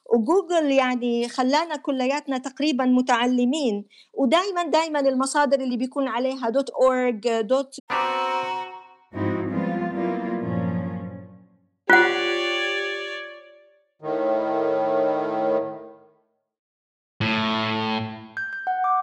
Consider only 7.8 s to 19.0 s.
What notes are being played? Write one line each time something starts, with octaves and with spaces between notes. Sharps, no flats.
B3 C4 D4 F#4 G4 A#5
G#2 F3 C4 D#4 E4 F#4
F3 G3 G#3 B3 C4 F4
F#3 G3 A#3 B3 E4 F4
G2 A#2 F3 F#3 C#4
F4 G4 C#5 D5 F#5 F#6
A2 D#3
A2
G6
G6
F#5
D6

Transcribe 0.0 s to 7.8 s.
وجوجل يعني خلانا كلياتنا تقريبا متعلمين ودائما دائما المصادر اللي بيكون عليها dot org dot